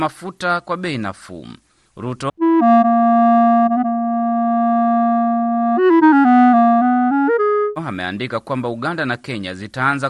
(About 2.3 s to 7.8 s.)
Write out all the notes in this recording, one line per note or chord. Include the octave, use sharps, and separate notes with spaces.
E4
A#3
A#3
A#3
B3
A#3
F#4
E4
D#4
C#4
B3
A#3
B3
C#4
A#4
G#4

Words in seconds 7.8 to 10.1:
ameandika kwamba Uganda na Kenya zitaanza